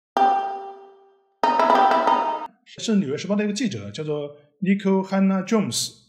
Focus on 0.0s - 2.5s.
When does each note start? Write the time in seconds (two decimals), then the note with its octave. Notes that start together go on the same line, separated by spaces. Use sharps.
0.17 G4
1.43 D#4
1.59 E4
1.70 E4
1.75 G4
1.91 E4
2.07 D#4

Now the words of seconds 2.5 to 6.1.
是《纽约时报》的一个记者，叫做 Nico Hannah Jones，